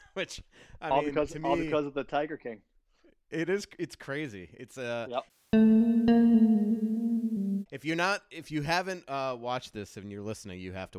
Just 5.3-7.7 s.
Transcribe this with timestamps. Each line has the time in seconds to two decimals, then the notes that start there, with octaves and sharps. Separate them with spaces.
5.53 A3
5.81 A#3
6.08 A#3
6.34 A3
6.55 G#3
6.71 A#3
6.76 A3
6.97 A#3
7.17 A3
7.36 G3